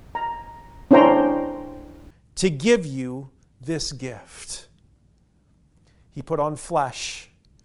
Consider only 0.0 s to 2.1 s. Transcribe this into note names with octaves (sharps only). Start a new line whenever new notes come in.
A#5
C#4 D4 E4 C5 G5 A#5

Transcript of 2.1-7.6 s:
to give you this gift. He put on flesh